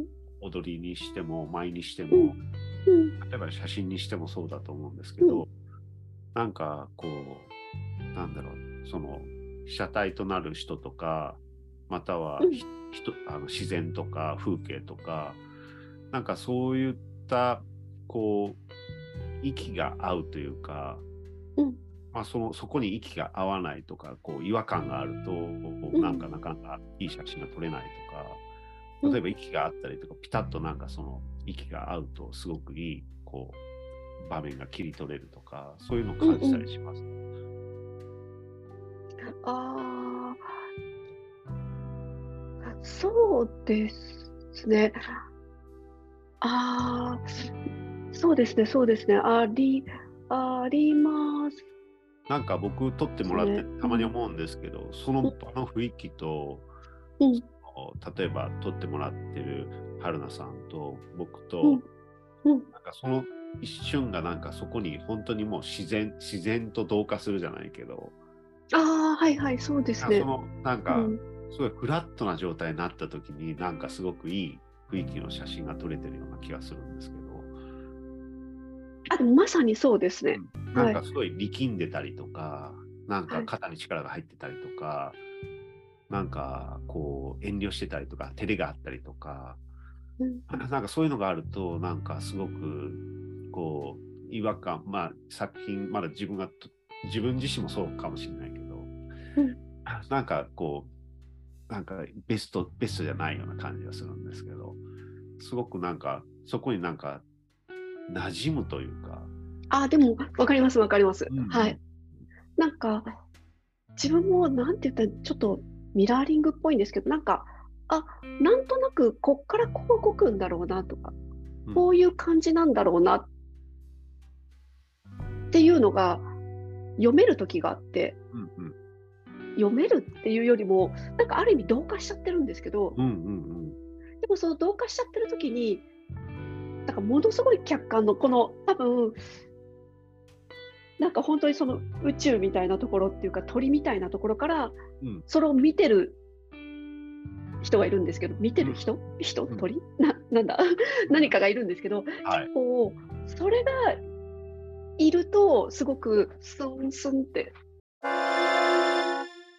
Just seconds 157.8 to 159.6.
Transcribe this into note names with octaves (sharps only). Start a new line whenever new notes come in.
C#4 F4 B4 C5 D5 E5 F5 A6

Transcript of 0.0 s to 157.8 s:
踊りにしても、舞にしても、うん、例えば写真にしてもそうだと思うんですけど、うん、なんかこうなんだろうその被写体となる人とかまたは、うん、あの自然とか風景とかなんかそういったこう息が合うというか、うん、まあ、そのそこに息が合わないとかこう違和感があると、うん、なんかなかなかいい写真が撮れないとか例えば息があったりとか、ピタッとなんかその息が合うとすごくいいこう場面が切り取れるとかそういうのを感じたりします。うんうん、ああそうですね。ああそうですね、そうですね。あり、あります。なんか僕撮ってもらってたまに思うんですけど、うん、その場の雰囲気と、うん、例えば撮ってもらってる春菜さんと僕と、うん。うん、なんかその一瞬がなんかそこに本当にもう自然自然と同化するじゃないけど。ああはいはいそうですね。そのなんか、すごいフラットな状態になった時になんかすごくいい雰囲気の写真が撮れてるような気がするんですけど。あでもまさにそうですね、うん、なんかすごい力んでたりとか、はい、なんか肩に力が入ってたりとか、はい、なんかこう遠慮してたりとか照れがあったりとか、うん、 なんかそういうのがあるとなんかすごくこう違和感まあ作品まだ自分が自分自身もそうかもしれないけど、うん、なんかこうなんかベストベストじゃないような感じがするんですけどすごくなんかそこになんか馴染むというか。あでも分かります分かります。うん、はい。なんか自分もなんて言ったらちょっとミラーリングっぽいんですけどなんかあなんとなくこっからこう動くんだろうなとか、うん、こういう感じなんだろうなっていうのが読める時があって、うんうん、読めるっていうよりもなんかある意味同化しちゃってるんですけど、うんうんうん、でもその同化しちゃってる時になんかものすごい客観のこの多分なんか本当にその宇宙みたいなところっていうか鳥みたいなところから、それを見てる人がいるんですけど見てる人、人？鳥？ななんだ？何かがいるんですけど、はい、結構それがいるとすごくスンスンって